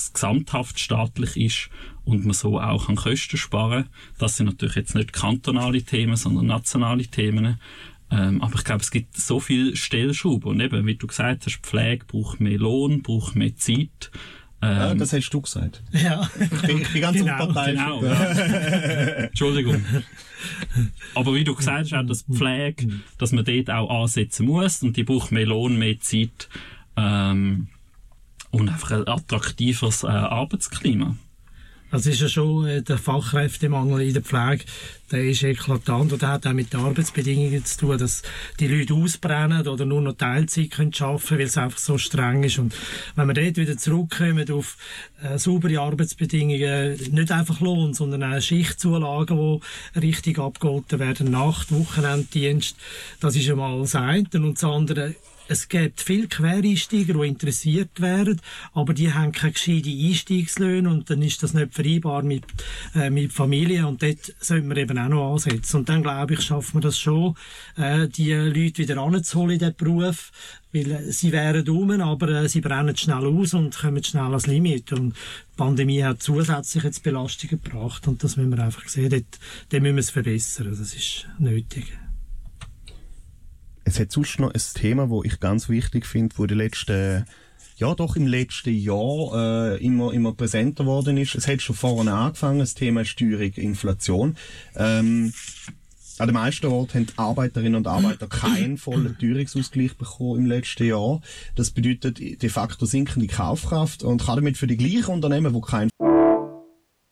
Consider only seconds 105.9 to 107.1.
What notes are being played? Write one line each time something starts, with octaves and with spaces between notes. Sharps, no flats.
D2 D3 A3 E4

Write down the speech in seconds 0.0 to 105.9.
gesamthaft staatlich ist und man so auch an Kosten sparen. Das sind natürlich jetzt nicht kantonale Themen, sondern nationale Themen. Ähm, aber ich glaube, es gibt so viel Stellschrauben. Und eben, wie du gesagt hast, Pflege braucht mehr Lohn, braucht mehr Zeit. Ähm, ja, das hast du gesagt. Ja. Ich bin, ich bin ganz genau, unparteiisch. Genau, ja. Entschuldigung. Aber wie du gesagt hast, auch das Pflege, dass man dort auch ansetzen muss und die braucht mehr Lohn, mehr Zeit ähm, und einfach ein attraktiveres äh, Arbeitsklima. Also ist ja schon äh, der Fachkräftemangel in der Pflege, der ist eklatant und der hat auch mit den Arbeitsbedingungen zu tun, dass die Leute ausbrennen oder nur noch Teilzeit können arbeiten, weil es einfach so streng ist. Und wenn wir dort wieder zurückkommen auf äh, saubere Arbeitsbedingungen, nicht einfach Lohn, sondern auch Schichtzulagen, die richtig abgeholten werden, Nacht, Wochenenddienst, das ist einmal das eine. Und das andere, es gibt viele Quereinsteiger, die interessiert werden, aber die haben keine gescheite Einstiegslöhne und dann ist das nicht vereinbar mit, äh, mit Familie und dort sollten wir eben auch noch ansetzen. Und dann, glaube ich, schaffen wir das schon, äh, die Leute wieder anzuholen in den Beruf, weil äh, sie wären um, aber äh, sie brennen schnell aus und kommen schnell ans Limit. Und die Pandemie hat zusätzlich jetzt Belastungen gebracht und das müssen wir einfach sehen. Dort, dort müssen wir es verbessern. Das ist nötig. Es hat sonst noch ein Thema, wo ich ganz wichtig finde, wo die letzten ja doch im letzten Jahr äh, immer immer präsenter worden ist. Es hat schon vorne angefangen, das Thema Steuerung, Inflation. Ähm, an den meisten Orten haben die Arbeiterinnen und Arbeiter keinen vollen Teuerungsausgleich bekommen im letzten Jahr. Das bedeutet de facto sinkende Kaufkraft und kann damit für die gleichen Unternehmen, die keinen